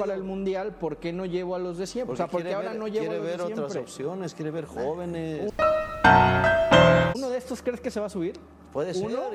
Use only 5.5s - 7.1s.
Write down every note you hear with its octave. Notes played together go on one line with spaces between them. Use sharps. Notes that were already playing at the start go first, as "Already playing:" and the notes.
D#5 E6
B1 F#2 F#5 A5 G6
E5 G6
B1 E2 D4 C5 E5 G7